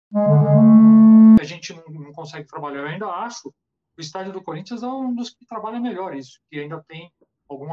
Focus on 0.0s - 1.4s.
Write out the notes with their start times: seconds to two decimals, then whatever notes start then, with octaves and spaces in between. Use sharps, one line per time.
0.14 G#3
0.28 D3
0.42 G#3
0.56 A3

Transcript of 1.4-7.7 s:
a gente não, não, consegue trabalhar? Eu ainda acho o estádio do Corinthians é um dos que trabalha melhor isso, que ainda tem algum